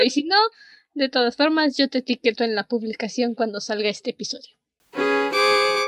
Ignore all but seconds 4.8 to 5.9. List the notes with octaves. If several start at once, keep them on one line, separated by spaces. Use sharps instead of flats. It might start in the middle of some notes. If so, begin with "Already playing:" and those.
C#4 G#4 B4
G#4 C5 C#6 D6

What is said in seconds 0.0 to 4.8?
Y si no, de todas formas, yo te etiqueto en la publicación cuando salga este episodio.